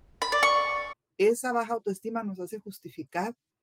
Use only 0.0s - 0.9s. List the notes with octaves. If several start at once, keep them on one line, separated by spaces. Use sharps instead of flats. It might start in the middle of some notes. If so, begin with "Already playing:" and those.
B5
D5
C#6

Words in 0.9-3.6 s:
esa baja autoestima nos hace justificar